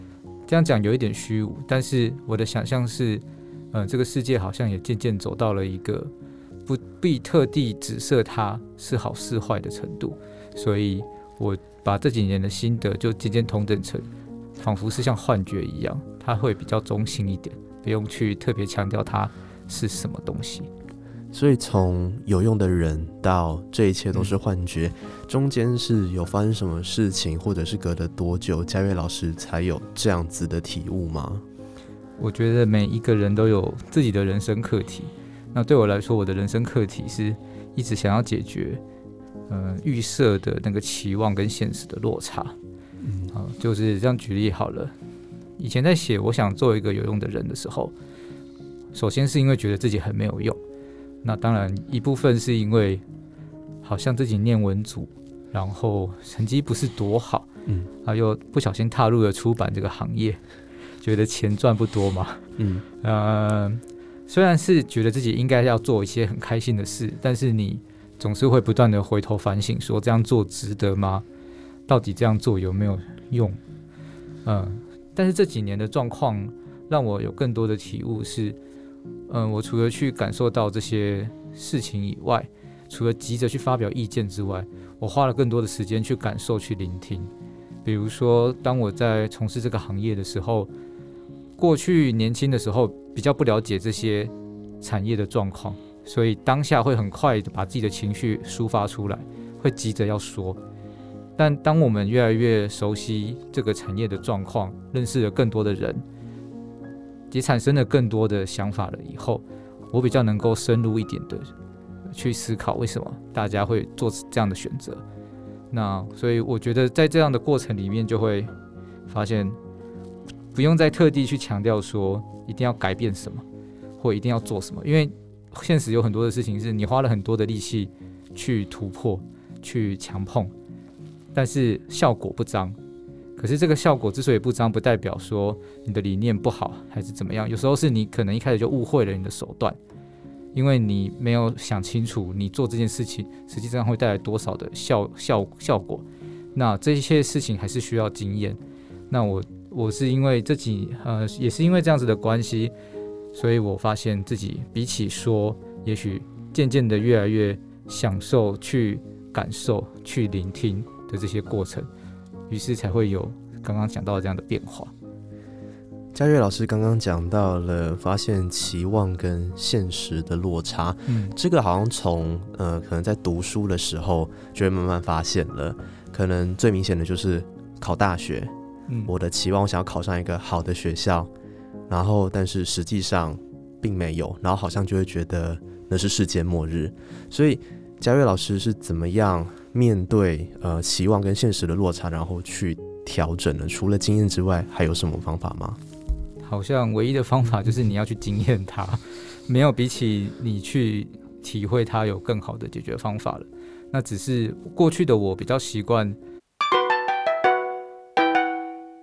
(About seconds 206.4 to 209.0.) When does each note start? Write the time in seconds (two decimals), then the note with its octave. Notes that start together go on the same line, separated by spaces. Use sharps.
206.61 D6
206.72 F#4 B4 C6
206.90 A5
207.08 G5
207.27 E5
207.44 F#4 B4 F#5
208.17 E4 B4 G5
208.35 F#5